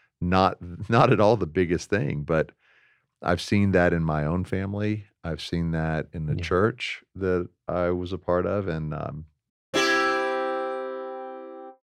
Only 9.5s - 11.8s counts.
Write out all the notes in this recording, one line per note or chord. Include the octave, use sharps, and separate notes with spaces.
C4 E4 G4